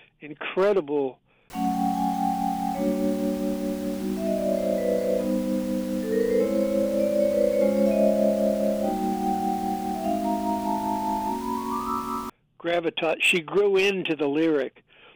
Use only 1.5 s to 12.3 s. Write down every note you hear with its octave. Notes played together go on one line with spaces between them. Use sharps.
F#3 A3 C#4 F#5
F#5
G5
G#5
G5
G3 A#3 D4 F#4 C#5
G3 B3 D#4 F#4
E5
D#5
D5
C#5
C5
B4
C5
G3 B3 D#4
A4
A#4
B4
C5
G#3 C4 E4 C#5
C5
C#5
D5
D5
D5
C#5
B4
C5
C#5
G#3 C#4 F4 C5
C#5
E5
D#5
D#5
G3 A#3 D#4 F#4 G5
F#5
G5
F#5
E5
G#3 C4 D#4 F#4 F5
A#5
A#5
A5
A5
A5
A5
A#3 C#4 F#4 A#5
B5
C#6
D6
D#6
E6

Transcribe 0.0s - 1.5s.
incredible